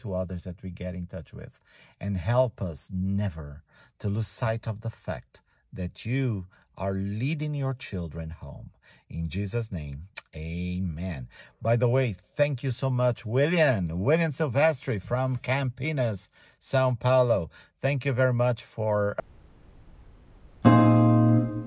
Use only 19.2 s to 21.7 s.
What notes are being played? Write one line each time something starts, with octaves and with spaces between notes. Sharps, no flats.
A#2 C4 D#4 G#4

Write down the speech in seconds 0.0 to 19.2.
to others that we get in touch with and help us never to lose sight of the fact that you are leading your children home. In Jesus' name, amen. By the way, thank you so much, William, William Silvestri from Campinas, Sao Paulo. Thank you very much for